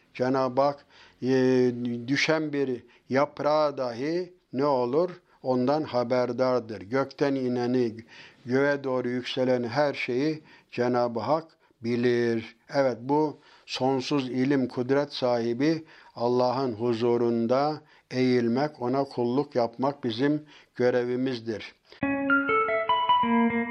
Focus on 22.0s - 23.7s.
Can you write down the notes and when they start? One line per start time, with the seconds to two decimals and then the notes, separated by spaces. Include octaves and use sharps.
22.03 C#4
22.30 F6
22.49 A4
22.68 E5
22.89 B5
23.09 B5
23.23 A#3
23.50 A#3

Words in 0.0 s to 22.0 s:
Cenab-ı Hak e, düşen bir yaprağı dahi ne olur? Ondan haberdardır. Gökten ineni, göğe doğru yükselen her şeyi Cenab-ı Hak bilir. Evet bu sonsuz ilim, kudret sahibi Allah'ın huzurunda eğilmek, ona kulluk yapmak bizim görevimizdir.